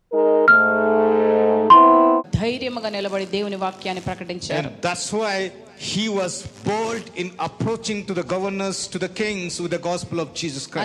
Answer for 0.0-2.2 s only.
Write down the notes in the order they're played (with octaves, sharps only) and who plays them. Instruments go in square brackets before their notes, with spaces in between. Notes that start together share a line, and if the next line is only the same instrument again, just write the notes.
[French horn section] G#3 D#4 A#4
[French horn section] G#2 A3 [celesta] F6
[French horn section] B3 C4 E4 [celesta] C6